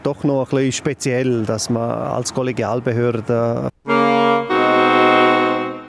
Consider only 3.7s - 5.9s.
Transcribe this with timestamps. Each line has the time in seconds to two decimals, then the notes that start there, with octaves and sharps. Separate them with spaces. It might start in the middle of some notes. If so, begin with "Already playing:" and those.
3.88 C#3 A#3
4.50 B2 G#3 C4 D#4 F#4